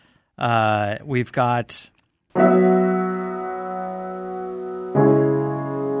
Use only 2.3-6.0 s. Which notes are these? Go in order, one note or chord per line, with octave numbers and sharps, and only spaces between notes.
F#3 B3 F#4 E5
C#3 G#3 E4 G#4 C#5